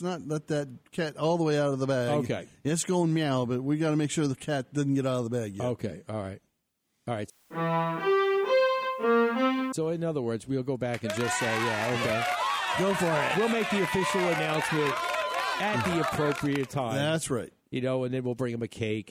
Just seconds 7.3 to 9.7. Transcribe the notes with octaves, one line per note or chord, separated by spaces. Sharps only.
E3
G4
C5
A#3
C4